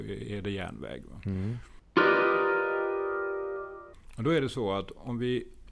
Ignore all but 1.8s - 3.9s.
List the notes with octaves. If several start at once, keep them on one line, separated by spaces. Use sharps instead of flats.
F4 G4 A#4 B4 D5 D#5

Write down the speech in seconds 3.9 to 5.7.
Och då är det så att om vi,